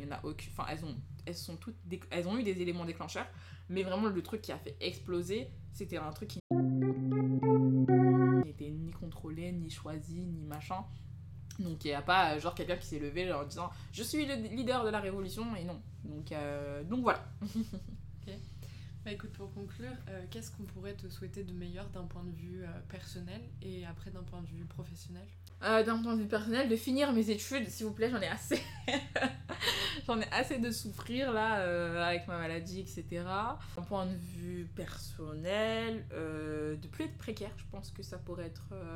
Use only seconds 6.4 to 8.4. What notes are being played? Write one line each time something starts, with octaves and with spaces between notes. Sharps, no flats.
C3 F4
G4
C3
G#4
C3 A4
C3 F#4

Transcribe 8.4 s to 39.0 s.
n'était ni contrôlé ni choisi ni machin donc il n'y a pas genre quelqu'un qui s'est levé en disant je suis le leader de la révolution et non donc euh, donc voilà okay. Bah écoute, pour conclure, euh, qu'est-ce qu'on pourrait te souhaiter de meilleur d'un point de vue euh, personnel et après d'un point de vue professionnel? Euh, D'un point de vue personnel, de finir mes études, s'il vous plaît, j'en ai assez. j'en ai assez de souffrir là, avec ma maladie, etc. D'un point de vue personnel, de plus être précaire, je pense que ça pourrait être